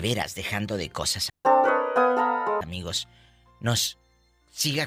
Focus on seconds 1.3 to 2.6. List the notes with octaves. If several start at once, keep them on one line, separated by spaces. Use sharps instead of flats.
C4 D4 A4
A#4 B4 C#5 D#5
B3 F5 G#5 D#6
A4 F5 A#5 B5
G#3